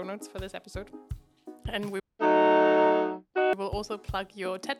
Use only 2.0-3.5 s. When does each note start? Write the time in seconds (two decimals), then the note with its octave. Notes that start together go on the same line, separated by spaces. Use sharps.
2.19 F#3 A3 D#4
3.36 D#4 F#4